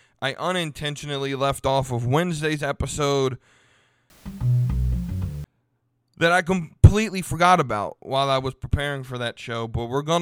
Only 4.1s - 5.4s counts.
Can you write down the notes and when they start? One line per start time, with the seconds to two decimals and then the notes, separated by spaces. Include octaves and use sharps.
4.25 G3
4.41 B2
4.69 B1
4.92 F3
5.08 F#2
5.22 D2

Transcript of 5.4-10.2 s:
that I completely forgot about while I was preparing for that show, but we're going